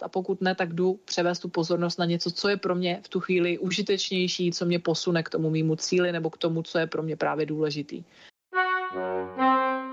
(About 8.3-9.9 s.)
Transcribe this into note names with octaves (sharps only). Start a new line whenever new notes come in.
F#4
F#2
C4